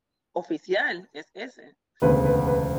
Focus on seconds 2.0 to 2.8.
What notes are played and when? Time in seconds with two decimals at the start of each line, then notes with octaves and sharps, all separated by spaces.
2.02 E1 D2 C#3 B4
2.25 B4
2.47 B4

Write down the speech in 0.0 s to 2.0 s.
oficial es ese.